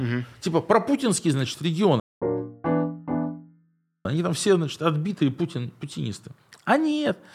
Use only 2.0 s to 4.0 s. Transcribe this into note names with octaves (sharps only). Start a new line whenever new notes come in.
A#2 F#3 A#3 D4 A#4
E3 B3 D4
E3 B3 D4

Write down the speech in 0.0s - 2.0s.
Угу. Типа про путинский, значит, регион.